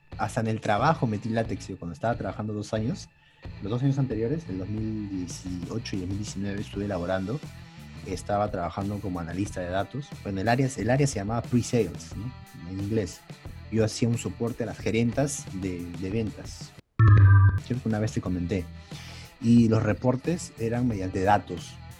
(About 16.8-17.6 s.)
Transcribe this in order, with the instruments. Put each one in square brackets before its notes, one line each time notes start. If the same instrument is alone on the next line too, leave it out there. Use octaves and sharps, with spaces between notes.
[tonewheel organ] A2
G#2
G2